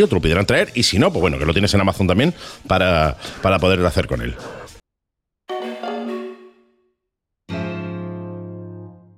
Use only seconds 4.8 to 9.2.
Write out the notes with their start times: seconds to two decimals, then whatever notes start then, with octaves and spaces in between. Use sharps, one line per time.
5.49 F#4 D#5
5.62 A#3 B4
5.83 G#4 D5 F5
6.07 F#4
7.49 G#2 F3 C#4 C5 E5